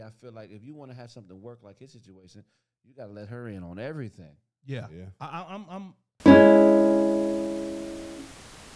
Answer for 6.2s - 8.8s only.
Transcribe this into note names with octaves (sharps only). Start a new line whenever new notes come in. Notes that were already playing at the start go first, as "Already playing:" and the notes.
G#3 C#4 E4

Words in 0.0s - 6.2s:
I feel like if you want to have something work like his situation, you got to let her in on everything. Yeah. Yeah. I, I, I'm I'm